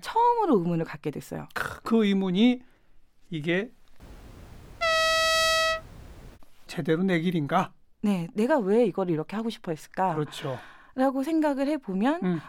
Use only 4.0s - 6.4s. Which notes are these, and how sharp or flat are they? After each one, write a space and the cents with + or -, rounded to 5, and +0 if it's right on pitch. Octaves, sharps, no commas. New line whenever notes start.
E5 -35